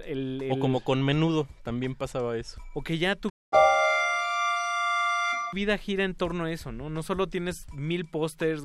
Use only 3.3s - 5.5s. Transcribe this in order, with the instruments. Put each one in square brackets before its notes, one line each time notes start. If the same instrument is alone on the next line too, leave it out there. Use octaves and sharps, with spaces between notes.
[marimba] C#5 D#5 G5 [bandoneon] F5 D6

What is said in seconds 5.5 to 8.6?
vida gira en torno a eso, ¿no? No solo tienes mil pósters,